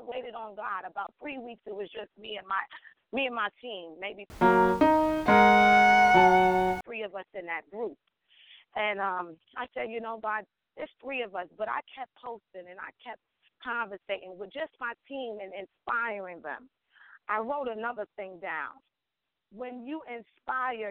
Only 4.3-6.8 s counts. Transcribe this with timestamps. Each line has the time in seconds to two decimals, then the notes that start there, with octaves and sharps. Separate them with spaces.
4.41 F#3 A#3
4.81 D#4
5.28 G#3 A#4 F#5
6.14 F#3 A5